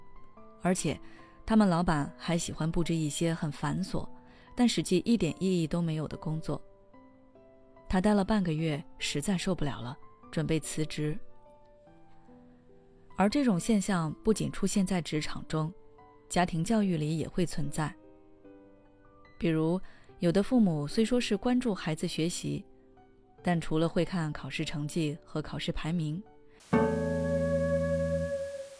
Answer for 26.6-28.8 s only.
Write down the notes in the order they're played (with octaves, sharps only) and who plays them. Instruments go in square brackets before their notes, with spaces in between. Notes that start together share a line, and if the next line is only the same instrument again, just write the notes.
[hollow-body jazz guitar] E2 A3 [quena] C#5